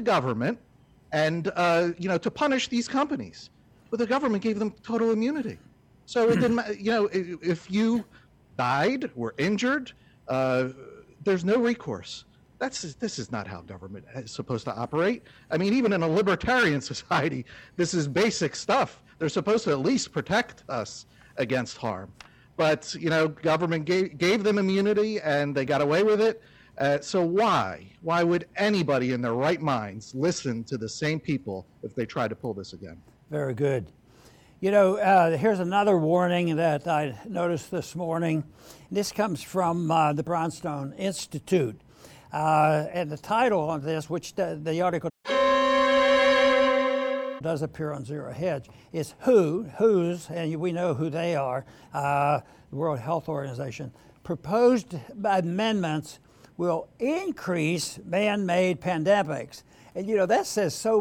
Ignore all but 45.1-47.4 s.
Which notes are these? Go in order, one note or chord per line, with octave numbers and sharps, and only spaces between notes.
C4 C#5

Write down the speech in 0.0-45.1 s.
government and, uh, you know, to punish these companies. But the government gave them total immunity. So it didn't. You know, if you died, were injured, uh, there's no recourse. That's this is not how government is supposed to operate. I mean, even in a libertarian society, this is basic stuff. They're supposed to at least protect us against harm. But you know, government gave gave them immunity, and they got away with it. Uh, so why? Why would anybody in their right minds listen to the same people if they try to pull this again? Very good. You know, uh, here's another warning that I noticed this morning. This comes from uh, the Brownstone Institute. Uh, and the title of this, which the, the, article